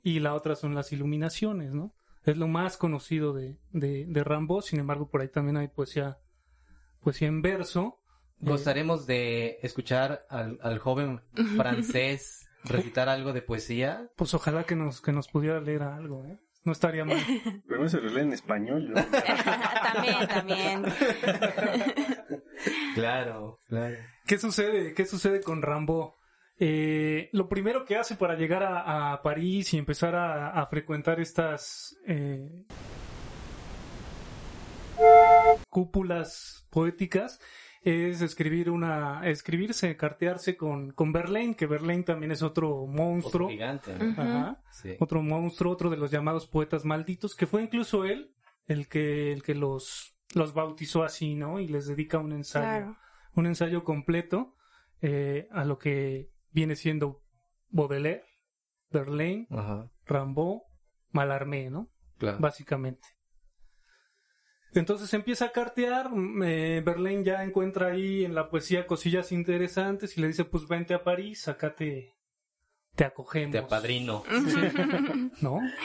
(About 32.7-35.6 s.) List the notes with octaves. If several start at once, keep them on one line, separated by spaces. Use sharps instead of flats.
A4 F5